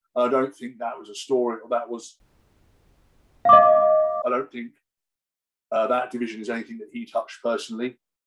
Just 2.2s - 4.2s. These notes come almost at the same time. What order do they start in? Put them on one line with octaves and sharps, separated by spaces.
F5 D6 D#5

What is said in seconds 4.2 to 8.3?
I don't think uh, that division is anything that he touched personally.